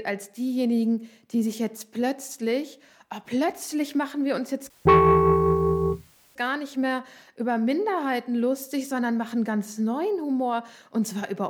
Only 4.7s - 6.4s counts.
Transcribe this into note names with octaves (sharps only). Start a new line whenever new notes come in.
D#2 E3 G4 A4 C#6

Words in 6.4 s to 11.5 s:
gar nicht mehr über Minderheiten lustig, sondern machen ganz neuen Humor und zwar über